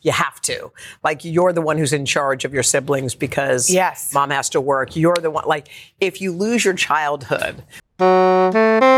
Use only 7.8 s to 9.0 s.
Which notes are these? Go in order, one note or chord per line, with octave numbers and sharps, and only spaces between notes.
F#3
A3
C4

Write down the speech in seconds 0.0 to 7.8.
you have to. Like you're the one who's in charge of your siblings because Yes. mom has to work. You're the one. Like if you lose your childhood,